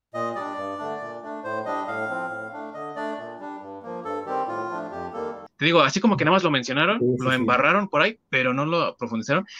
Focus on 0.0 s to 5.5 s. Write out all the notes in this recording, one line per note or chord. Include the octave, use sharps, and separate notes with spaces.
A#2 D#5
G3 D4 D5
G2
D3 A3 D4
A#2
A3 D4
A2 C5
G3 D4 D#5
A2 F5
F3 C4
A2
A3 D4
D3 D#5
A3 D4 D5
A#2
G3 D4
G2
F3 A#3
G2 A4
D#3 G3 C4 G4
A2 F4
F3 A3 D4
F2 G4
D#3 G3 A#3 A4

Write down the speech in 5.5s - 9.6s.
Te digo, así como que nada más lo mencionaron, lo embarraron por ahí, pero no lo profundizaron.